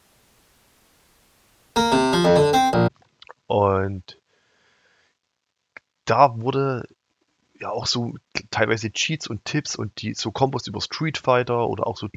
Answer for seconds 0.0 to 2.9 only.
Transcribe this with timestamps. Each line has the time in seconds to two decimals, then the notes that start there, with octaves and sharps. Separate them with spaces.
1.76 A#3
1.92 C3
2.13 F3
2.25 F2
2.36 D3
2.53 C4
2.73 A#1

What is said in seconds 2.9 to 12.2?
Und da wurde ja auch so teilweise Cheats und Tipps und die so Kombos über Street Fighter oder auch so die